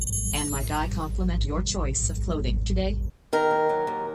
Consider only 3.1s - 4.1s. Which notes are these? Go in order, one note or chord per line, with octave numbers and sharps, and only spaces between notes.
D#3 A#4
D#2
F#3
D#2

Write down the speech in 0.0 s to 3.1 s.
And might I compliment your choice of clothing today?